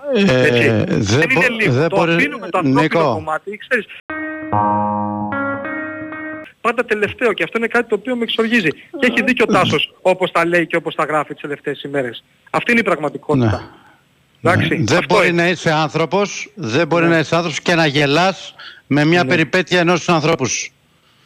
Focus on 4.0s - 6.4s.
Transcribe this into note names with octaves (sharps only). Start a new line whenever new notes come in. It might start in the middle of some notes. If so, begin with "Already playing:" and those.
D#4
G#2
C#4
D#4
D#4